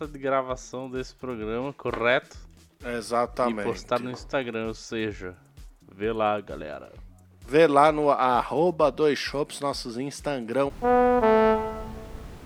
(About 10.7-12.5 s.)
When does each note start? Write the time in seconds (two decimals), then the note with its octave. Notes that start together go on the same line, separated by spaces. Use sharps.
10.83 B3
11.22 A3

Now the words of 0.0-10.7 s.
de gravação desse programa, correto? Exatamente. E postar no Instagram, ou seja, vê lá, galera. Vê lá no arroba dois shops, nossos Instagram